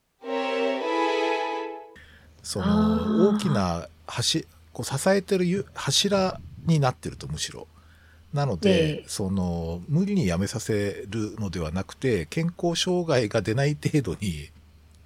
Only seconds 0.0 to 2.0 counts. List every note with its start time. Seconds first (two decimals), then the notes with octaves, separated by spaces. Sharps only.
0.25 C4 G4 A#4 C#5 E5
0.83 E4 G#4 A4 B4 G#5 B5